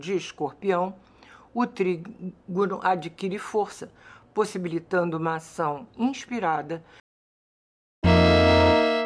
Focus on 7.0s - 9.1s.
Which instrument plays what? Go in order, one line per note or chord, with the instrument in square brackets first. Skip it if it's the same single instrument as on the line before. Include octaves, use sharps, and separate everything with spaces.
[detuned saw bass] F2 [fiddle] A#3 E5 [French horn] D#4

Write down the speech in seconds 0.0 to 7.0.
de Escorpião, o trígono adquire força, possibilitando uma ação inspirada